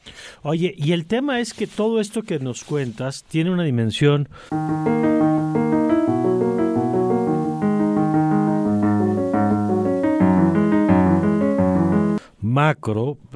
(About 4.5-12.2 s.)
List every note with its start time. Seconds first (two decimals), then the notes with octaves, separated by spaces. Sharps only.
4.52 D#3
4.69 D#3
4.86 A#3
5.03 D#4
5.20 D#3
5.38 D#3
5.55 A#3
5.72 D#4
5.89 E4
6.07 B2
6.24 F#3
6.41 A#3
6.58 E4
6.75 B2
6.93 F#3
7.10 A#3
7.27 D#3
7.44 D#3
7.62 G#3
7.79 D#4
7.96 D#3
8.14 D#3
8.31 G#3
8.47 D#4
8.65 G#2
8.83 G#2
9.00 F#3
9.17 C#4
9.34 G#2
9.51 G#2
9.69 F#3
9.85 C#4
10.03 D#4
10.20 F#2
10.37 E3
10.55 G#3
10.72 D#4
10.89 F#2
11.06 E3
11.23 G#3
11.41 C#4
11.58 F#2
11.75 E3
11.92 G#3